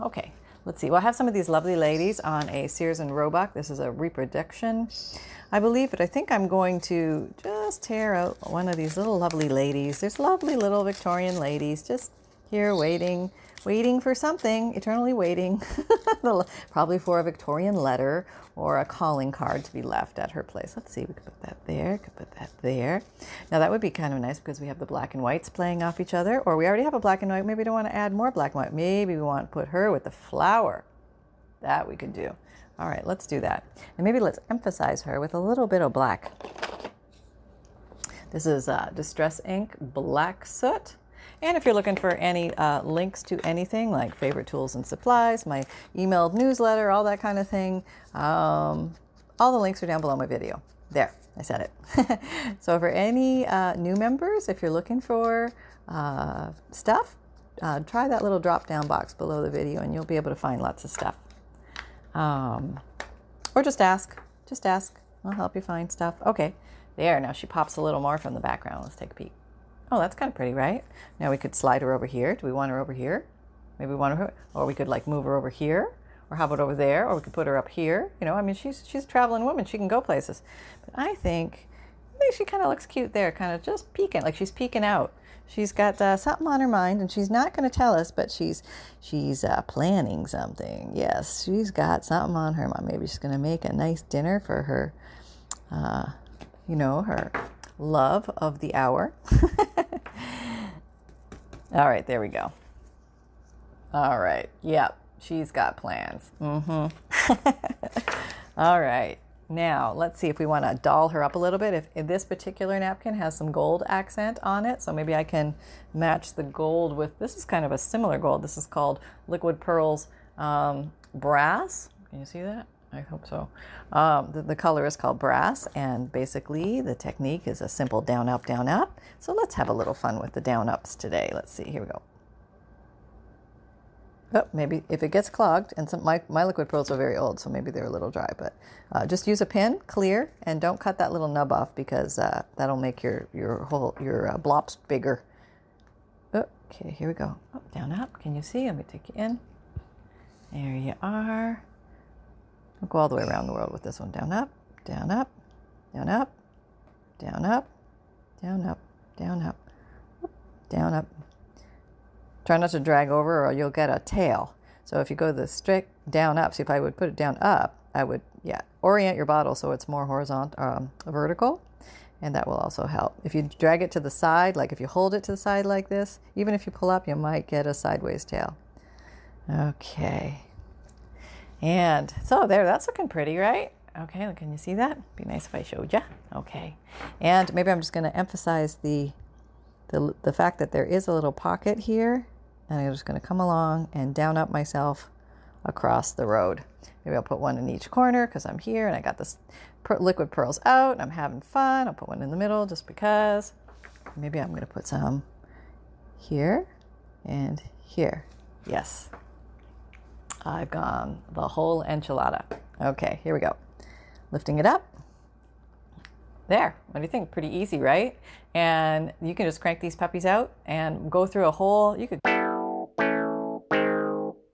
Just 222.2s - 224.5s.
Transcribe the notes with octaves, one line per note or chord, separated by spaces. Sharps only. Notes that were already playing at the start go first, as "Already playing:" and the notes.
G3 B3 E4 A4
E3 A3 C#4
D#3 G#3 C4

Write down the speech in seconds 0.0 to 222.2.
Okay, let's see. Well, I have some of these lovely ladies on a Sears and Roebuck. This is a reproduction, I believe, but I think I'm going to just tear out one of these little lovely ladies. There's lovely little Victorian ladies just here waiting waiting for something, eternally waiting, probably for a Victorian letter or a calling card to be left at her place. Let's see, we could put that there, could put that there. Now that would be kind of nice because we have the black and whites playing off each other, or we already have a black and white. Maybe we don't want to add more black and white. Maybe we want to put her with the flower. That we could do. All right, let's do that. And maybe let's emphasize her with a little bit of black. This is uh, Distress Ink Black Soot. And if you're looking for any uh, links to anything like favorite tools and supplies, my emailed newsletter, all that kind of thing, um, all the links are down below my video. There, I said it. so for any uh, new members, if you're looking for uh, stuff, uh, try that little drop down box below the video and you'll be able to find lots of stuff. Um, or just ask. Just ask. I'll help you find stuff. Okay, there. Now she pops a little more from the background. Let's take a peek. Oh, that's kind of pretty, right? Now we could slide her over here. Do we want her over here? Maybe we want her, or we could like move her over here, or how about over there? Or we could put her up here. You know, I mean, she's she's a traveling woman. She can go places. But I think, she kind of looks cute there, kind of just peeking, like she's peeking out. She's got uh, something on her mind, and she's not going to tell us, but she's she's uh, planning something. Yes, she's got something on her mind. Maybe she's going to make a nice dinner for her, uh, you know, her love of the hour. All right, there we go. All right. Yep, she's got plans. Mm-hmm. All right. Now, let's see if we want to doll her up a little bit. If, if, this particular napkin has some gold accent on it, so maybe I can match the gold with this is kind of a similar gold. This is called Liquid Pearls um, Brass. Can you see that? I hope so. Um, the, the, color is called brass, and basically the technique is a simple down, up, down, up. So let's have a little fun with the down ups today. Let's see. Here we go. Oh, maybe if it gets clogged, and some, my, my liquid pearls are very old, so maybe they're a little dry, but uh, just use a pin, clear, and don't cut that little nub off because uh, that'll make your, your whole, your uh, bigger. Okay, here we go. Oh, down, up. Can you see? Let me take you in. There you are. I'll go all the way around the world with this one. Down, up, down, up, down, up, down, up, down, up, down, up, down, up. Try not to drag over or you'll get a tail. So if you go the strict down, up, see if I would put it down, up, I would, yeah, orient your bottle so it's more horizontal, um, vertical, and that will also help. If you drag it to the side, like if you hold it to the side like this, even if you pull up, you might get a sideways tail. Okay. And so there, that's looking pretty, right? Okay, can you see that? Be nice if I showed you. Okay. And maybe I'm just going to emphasize the, the, the fact that there is a little pocket here. And I'm just going to come along and down up myself across the road. Maybe I'll put one in each corner because I'm here and I got this liquid pearls out and I'm having fun. I'll put one in the middle just because. Maybe I'm going to put some here and here. Yes. I've gone the whole enchilada. Okay, here we go. Lifting it up. There. What do you think? Pretty easy, right? And you can just crank these puppies out and go through a whole, you could